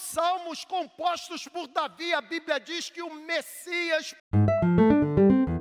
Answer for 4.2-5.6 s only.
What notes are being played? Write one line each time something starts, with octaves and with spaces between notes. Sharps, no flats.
G#2
E5
F3
A3
D4
D3
G3
C4
E2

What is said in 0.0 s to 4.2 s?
salmos compostos por Davi. A Bíblia diz que o Messias